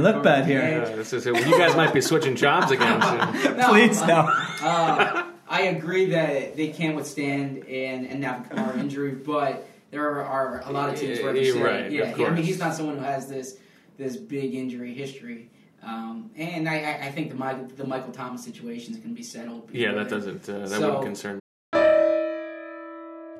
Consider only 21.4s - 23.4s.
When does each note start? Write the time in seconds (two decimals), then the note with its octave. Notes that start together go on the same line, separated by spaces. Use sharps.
21.73 E4 D5 D#5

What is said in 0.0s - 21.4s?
look bad here. the Yeah, this is it. Well, you guys might be switching jobs again soon. No, Please no. uh, I agree that they can't withstand an and now Kamara injury, but there are a lot of teams where You're say, right, yeah, of I mean he's not someone who has this this big injury history. Um, and I, I- I think the Michael, the Michael Thomas situation is going to be settled. Yeah, that doesn't. Uh, that So, wouldn't concern